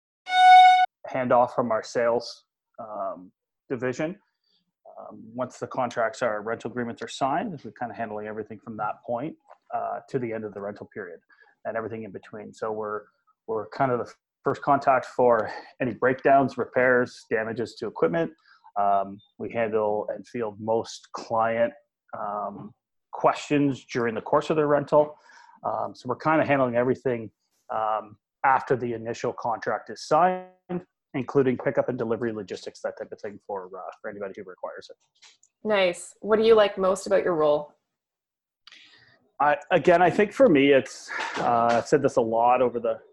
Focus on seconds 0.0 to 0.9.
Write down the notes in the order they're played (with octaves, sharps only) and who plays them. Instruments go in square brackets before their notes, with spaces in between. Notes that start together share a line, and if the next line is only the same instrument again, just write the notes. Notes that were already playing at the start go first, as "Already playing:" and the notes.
[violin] F#5